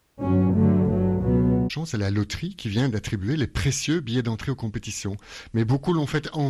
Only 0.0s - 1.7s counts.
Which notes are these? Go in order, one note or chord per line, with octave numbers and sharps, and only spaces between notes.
G1 G2 F#3 C#4
G2 D3 F#3 A3
G1 G2 F#3 A3
C#2 B2 F#3 B3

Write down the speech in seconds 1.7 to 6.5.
chance à la loterie qui vient d'attribuer les précieux billets d'entrée aux compétitions. Mais beaucoup l'ont fait en